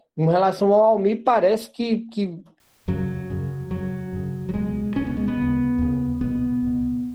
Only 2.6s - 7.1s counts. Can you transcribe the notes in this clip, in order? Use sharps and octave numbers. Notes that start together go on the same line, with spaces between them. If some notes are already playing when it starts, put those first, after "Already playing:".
F#2 C#3 F#3
F#2 C#3
F#2 C#3 F#3
F#2 C#3
F#3
C#2 B2 G#3
C#2 B2 C#4
B3
G#3
B3
D#2 C#3
D#2 C#3
C#2 B2 B3
C#2 B2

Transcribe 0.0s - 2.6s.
em relação ao Almir, parece que, que,